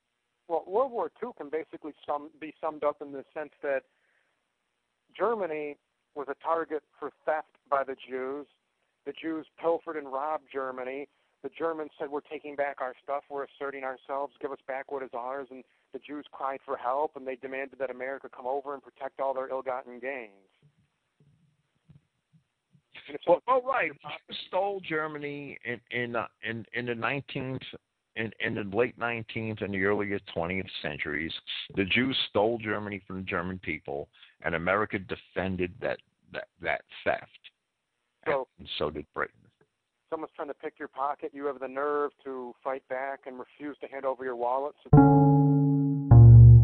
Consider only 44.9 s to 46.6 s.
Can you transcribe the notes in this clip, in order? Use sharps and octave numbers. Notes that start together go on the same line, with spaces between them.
D3 C#4
C#2 A#2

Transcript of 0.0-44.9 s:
Well, World War II can basically sum, be summed up in the sense that Germany was a target for theft by the Jews. The Jews pilfered and robbed Germany. The Germans said, We're taking back our stuff, we're asserting ourselves, give us back what is ours. And the Jews cried for help, and they demanded that America come over and protect all their ill gotten gains. Well, oh, right. Stole Germany in in uh, in in the nineteenth in, in the late 19th and the early 20th centuries, the Jews stole Germany from the German people, and America defended that that, that theft. So, and so did Britain. Someone's trying to pick your pocket. You have the nerve to fight back and refuse to hand over your wallet, so